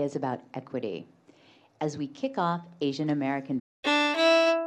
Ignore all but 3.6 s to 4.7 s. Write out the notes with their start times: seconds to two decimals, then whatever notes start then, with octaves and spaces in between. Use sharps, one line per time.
3.84 D4
4.16 E4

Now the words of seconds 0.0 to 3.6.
is about equity. As we kick off Asian American